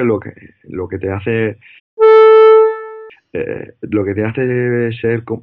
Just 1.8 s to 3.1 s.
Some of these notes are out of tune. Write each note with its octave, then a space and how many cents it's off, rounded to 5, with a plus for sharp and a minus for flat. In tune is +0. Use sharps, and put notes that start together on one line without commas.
A4 +0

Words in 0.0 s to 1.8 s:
lo que lo que te hace